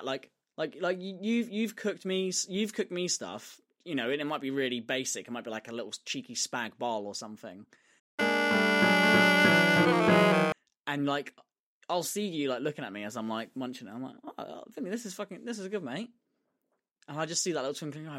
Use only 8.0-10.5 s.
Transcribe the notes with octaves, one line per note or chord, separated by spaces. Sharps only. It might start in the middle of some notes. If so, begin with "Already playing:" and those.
G#3 A#3 D4
G3 A3
F#3 G#3
A3
F#3 G#3
E3 F#3
D#3 F3
B3
A#3
A3
E3 F#3 G#3
D#3